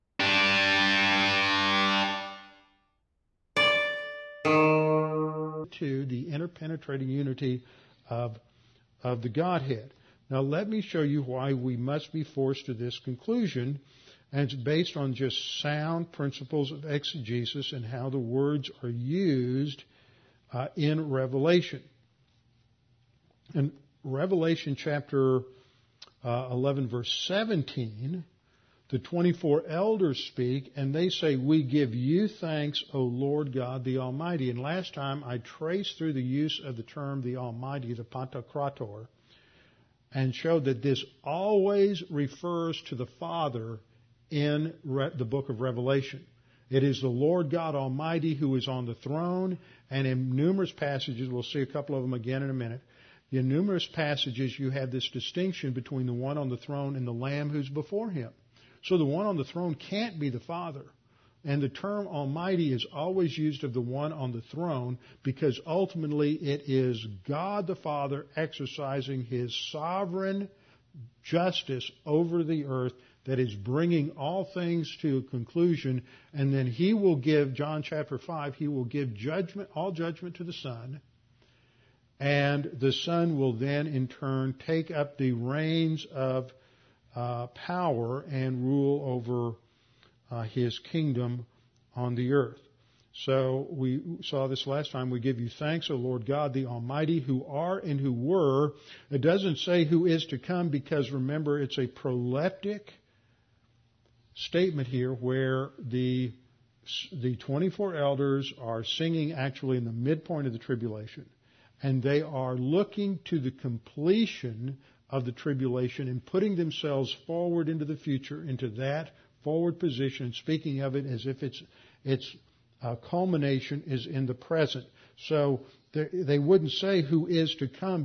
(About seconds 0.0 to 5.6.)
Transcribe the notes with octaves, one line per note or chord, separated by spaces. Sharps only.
D4 G4
D5
D#3